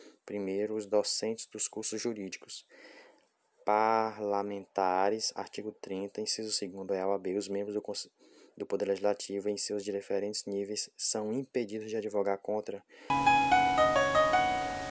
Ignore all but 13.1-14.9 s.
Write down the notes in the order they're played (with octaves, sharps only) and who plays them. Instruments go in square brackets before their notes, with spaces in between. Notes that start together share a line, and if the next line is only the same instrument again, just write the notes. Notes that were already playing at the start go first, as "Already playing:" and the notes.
Already playing: [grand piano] C#3 G#5 B5
G#5
F#5
D#5
C#5
D#5
F#5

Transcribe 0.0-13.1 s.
1 os docentes dos cursos jurídicos. Parlamentares. Artigo 30. Inciso 2. É a OAB. Os membros do, do Poder Legislativo, em seus diferentes níveis, são impedidos de advogar contra